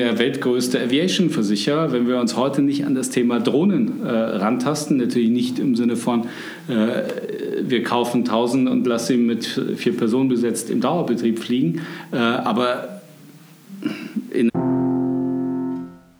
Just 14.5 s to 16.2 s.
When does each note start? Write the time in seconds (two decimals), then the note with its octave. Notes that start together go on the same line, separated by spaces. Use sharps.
14.54 C3 F3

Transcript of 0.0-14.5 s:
der weltgrößte Aviation-Versicherer. Wenn wir uns heute nicht an das Thema Drohnen äh, rantasten, natürlich nicht im Sinne von, äh, wir kaufen 1000 und lassen sie mit vier Personen besetzt im Dauerbetrieb fliegen, äh, aber in